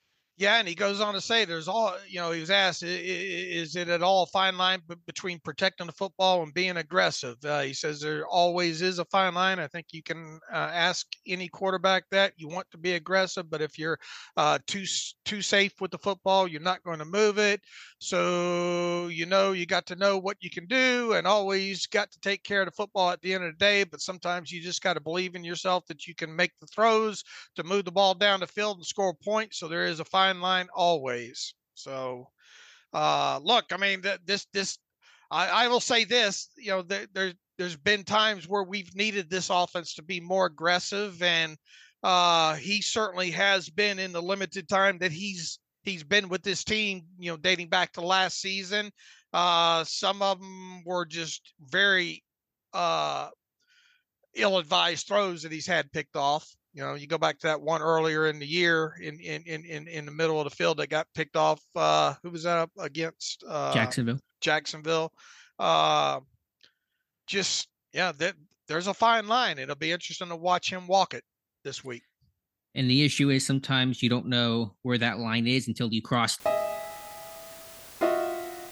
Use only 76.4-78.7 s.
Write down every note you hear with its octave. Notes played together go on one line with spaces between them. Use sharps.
D#5 E5 G#5
F4 F#4 D#5 E5